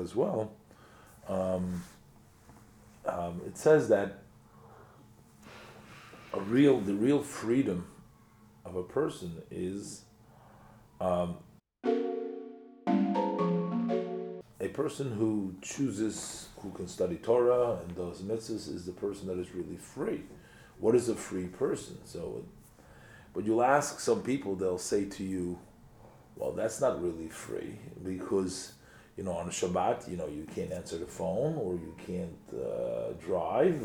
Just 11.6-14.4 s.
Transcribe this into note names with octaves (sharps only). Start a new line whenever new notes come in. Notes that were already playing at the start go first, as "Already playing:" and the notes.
B3 C#4 F#4 A4 A#4 F5
G3 G#3 B3 C#4 E4 F5
G#4 B4 C5 A5 A#5
F3 G#4 C#6
A#3
F#4 A4 C#5 F5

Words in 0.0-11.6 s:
as well. Um, um, it says that a real, the real freedom of a person is um,